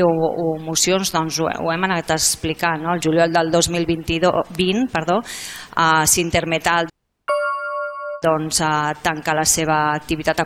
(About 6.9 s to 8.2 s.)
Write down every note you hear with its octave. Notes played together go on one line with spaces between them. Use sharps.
D5 C#6 F6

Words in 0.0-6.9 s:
o, o mocions, doncs ho, ho hem anat explicant. No? El juliol del 2022, 20, perdó, uh, Sintermetal